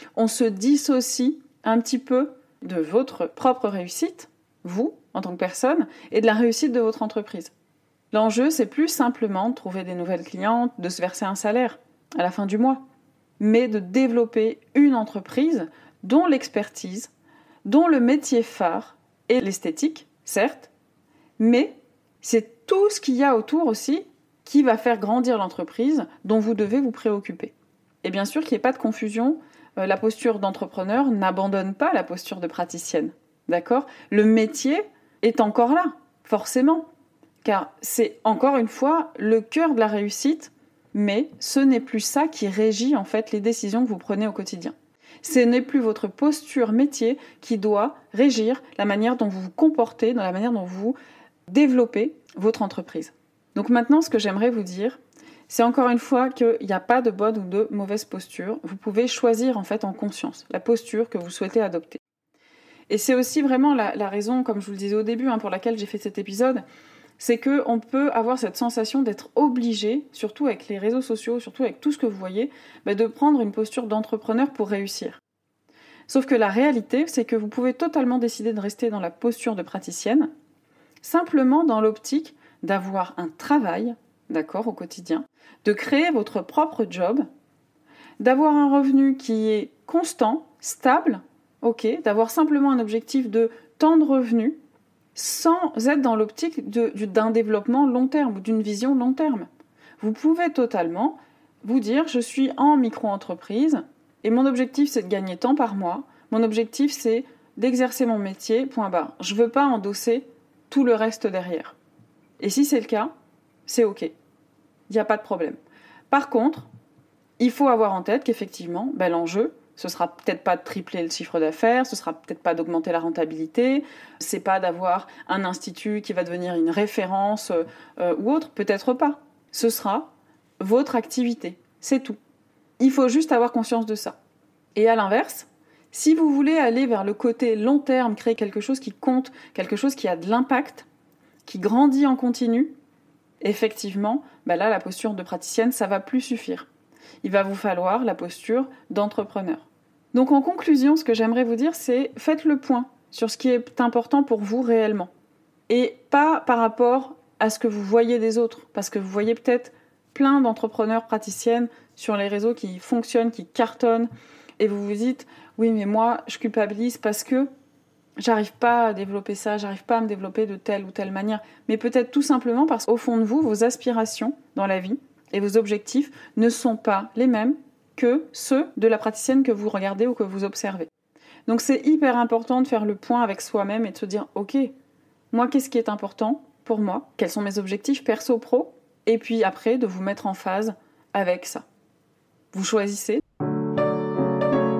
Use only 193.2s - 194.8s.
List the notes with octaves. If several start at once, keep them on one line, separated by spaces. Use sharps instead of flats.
D3 F#3 A3
D3 F#3 A3 D5
C#3 F#3 A3
D5
C#3 F#3 A3 C#5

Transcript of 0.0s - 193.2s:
on se dissocie un petit peu de votre propre réussite, vous, en tant que personne et de la réussite de votre entreprise. L'enjeu, c'est plus simplement de trouver des nouvelles clientes, de se verser un salaire à la fin du mois, mais de développer une entreprise dont l'expertise, dont le métier phare est l'esthétique, certes, mais c'est tout ce qu'il y a autour aussi qui va faire grandir l'entreprise dont vous devez vous préoccuper. Et bien sûr qu'il n'y ait pas de confusion, euh, la posture d'entrepreneur n'abandonne pas la posture de praticienne. D'accord? Le métier est encore là, forcément. Car c'est encore une fois le cœur de la réussite, mais ce n'est plus ça qui régit en fait les décisions que vous prenez au quotidien. Ce n'est plus votre posture métier qui doit régir la manière dont vous vous comportez, dans la manière dont vous développez votre entreprise. Donc maintenant, ce que j'aimerais vous dire, c'est encore une fois qu'il n'y a pas de bonne ou de mauvaise posture. Vous pouvez choisir en fait en conscience la posture que vous souhaitez adopter. Et c'est aussi vraiment la, raison, comme je vous le disais au début, hein, pour laquelle j'ai fait cet épisode, c'est que on peut avoir cette sensation d'être obligé, surtout avec les réseaux sociaux, surtout avec tout ce que vous voyez, bah, de prendre une posture d'entrepreneur pour réussir. Sauf que la réalité, c'est que vous pouvez totalement décider de rester dans la posture de praticienne, simplement dans l'optique d'avoir un travail, d'accord, au quotidien, de créer votre propre job, d'avoir un revenu qui est constant, stable, ok, d'avoir simplement un objectif de temps de revenus sans être dans l'optique d'un développement long terme ou d'une vision long terme. Vous pouvez totalement vous dire je suis en micro-entreprise et mon objectif c'est de gagner tant par mois, mon objectif c'est d'exercer mon métier, point barre. Je ne veux pas endosser tout le reste derrière. Et si c'est le cas, c'est ok. Il n'y a pas de problème. Par contre, il faut avoir en tête qu'effectivement, ben, l'enjeu, ce sera peut-être pas de tripler le chiffre d'affaires, ce sera peut-être pas d'augmenter la rentabilité, c'est pas d'avoir un institut qui va devenir une référence euh, ou autre, peut-être pas. Ce sera votre activité, c'est tout. Il faut juste avoir conscience de ça. Et à l'inverse, si vous voulez aller vers le côté long terme, créer quelque chose qui compte, quelque chose qui a de l'impact, qui grandit en continu, effectivement, bah là, la posture de praticienne, ça va plus suffire. Il va vous falloir la posture d'entrepreneur. Donc en conclusion, ce que j'aimerais vous dire, c'est faites le point sur ce qui est important pour vous réellement. Et pas par rapport à ce que vous voyez des autres, parce que vous voyez peut-être plein d'entrepreneurs praticiennes sur les réseaux qui fonctionnent, qui cartonnent, et vous vous dites, oui, mais moi, je culpabilise parce que j'arrive pas à développer ça, j'arrive pas à me développer de telle ou telle manière. Mais peut-être tout simplement parce qu'au fond de vous, vos aspirations dans la vie et vos objectifs ne sont pas les mêmes que ceux de la praticienne que vous regardez ou que vous observez. Donc c'est hyper important de faire le point avec soi-même et de se dire, ok, moi, qu'est-ce qui est important pour moi? Quels sont mes objectifs perso-pro Et puis après, de vous mettre en phase avec ça. Vous choisissez